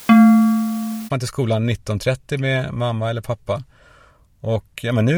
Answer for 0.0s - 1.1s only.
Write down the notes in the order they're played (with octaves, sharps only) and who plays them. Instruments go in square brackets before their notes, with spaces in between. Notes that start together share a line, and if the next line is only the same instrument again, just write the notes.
[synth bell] A3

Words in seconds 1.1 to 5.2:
man till skolan 19.30 med mamma eller pappa. Och ja, men nu